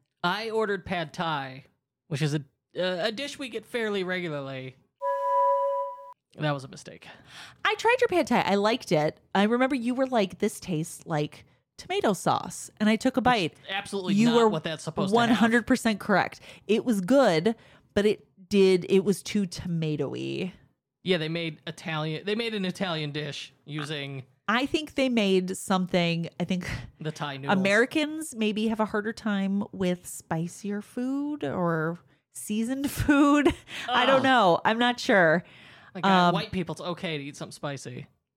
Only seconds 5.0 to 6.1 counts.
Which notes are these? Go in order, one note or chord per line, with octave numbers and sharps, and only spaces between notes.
C#5 B5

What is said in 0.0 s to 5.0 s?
I ordered pad thai, which is a uh, a dish we get fairly regularly.